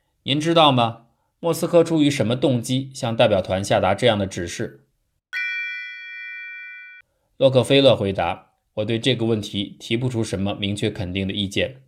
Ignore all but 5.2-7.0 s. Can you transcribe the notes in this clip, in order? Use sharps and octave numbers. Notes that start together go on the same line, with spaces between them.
F#6 A#6 B6 D7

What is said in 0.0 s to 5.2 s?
您知道吗？莫斯科出于什么动机向代表团下达这样的指示？